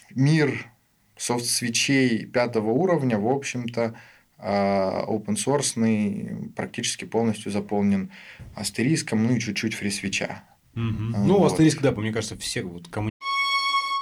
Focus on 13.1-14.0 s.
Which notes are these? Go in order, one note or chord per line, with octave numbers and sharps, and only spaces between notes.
C#6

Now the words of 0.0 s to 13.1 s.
мир софт-свечей пятого уровня, в общем-то, open source практически полностью заполнен астериском, ну и чуть-чуть фрисвеча. Угу. Ну, вот. астериск, да, мне кажется, все, вот, кому